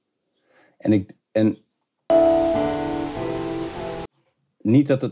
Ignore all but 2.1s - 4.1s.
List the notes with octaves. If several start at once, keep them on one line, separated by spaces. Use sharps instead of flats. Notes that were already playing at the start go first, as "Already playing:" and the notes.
Already playing: E2 D3 E4
E2 D3
F2 C3 E3
F2 C3 E3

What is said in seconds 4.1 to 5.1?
niet dat het.